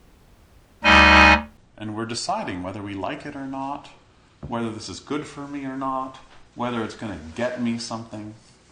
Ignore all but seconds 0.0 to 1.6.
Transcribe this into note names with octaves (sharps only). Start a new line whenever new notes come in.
D2 G3 D#4 D#5 G#5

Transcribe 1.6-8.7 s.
And we're deciding whether we like it or not, whether this is good for me or not, whether it's going to get me something.